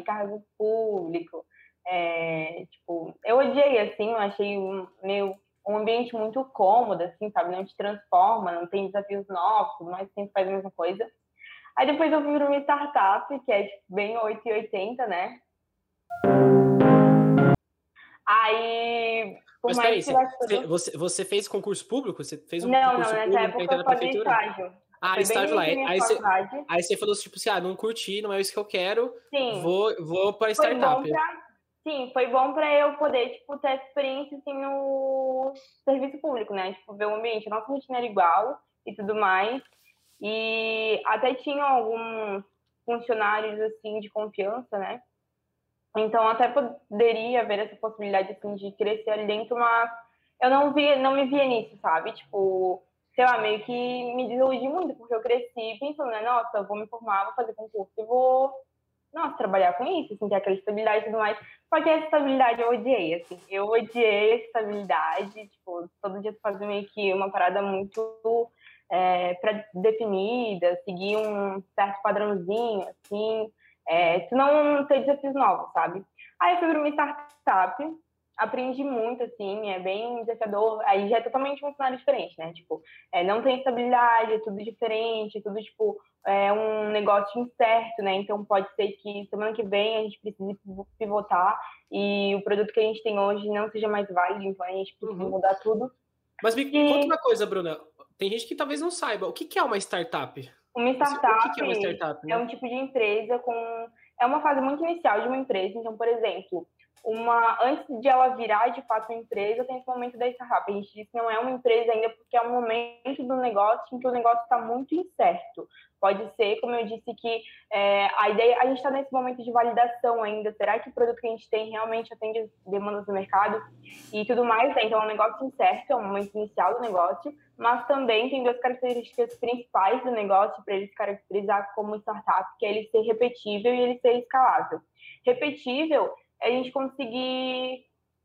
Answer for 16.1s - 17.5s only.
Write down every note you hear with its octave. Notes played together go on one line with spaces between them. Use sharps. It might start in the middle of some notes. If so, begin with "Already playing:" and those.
Already playing: F5
C#3 G3 C4
D#3 G#3 C4
C#3 F3 F5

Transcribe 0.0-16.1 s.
cargo público. É, tipo, eu odiei, assim, eu achei meio, um ambiente muito cômodo, assim, sabe? Não te transforma, não tem desafios novos, mas sempre faz a mesma coisa. Aí depois eu fui para uma startup, que é tipo, bem 880, né?